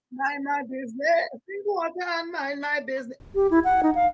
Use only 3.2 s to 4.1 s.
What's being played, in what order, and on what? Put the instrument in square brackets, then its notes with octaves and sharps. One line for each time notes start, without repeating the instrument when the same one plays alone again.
[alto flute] G4
E4
F#5
D#4
F5